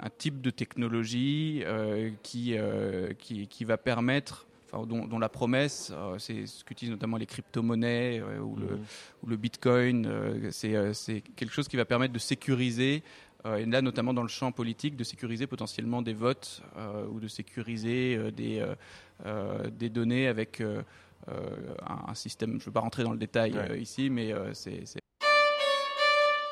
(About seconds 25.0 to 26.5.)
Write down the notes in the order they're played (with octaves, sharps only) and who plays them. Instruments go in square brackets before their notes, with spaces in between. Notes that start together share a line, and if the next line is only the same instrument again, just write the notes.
[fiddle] D5
C#5
D5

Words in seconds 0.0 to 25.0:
un, type de technologie euh, qui, euh, qui, qui va permettre dont, dont, la promesse, euh, c'est ce qu'utilisent notamment les crypto-monnaies euh, ou, le, mmh. ou, le, bitcoin, euh, c'est quelque chose qui va permettre de sécuriser, et là notamment dans le champ politique, de sécuriser potentiellement des votes ou de sécuriser des, des données avec euh, un, un, système, je ne veux pas rentrer dans le détail ouais. euh, ici, mais euh, c'est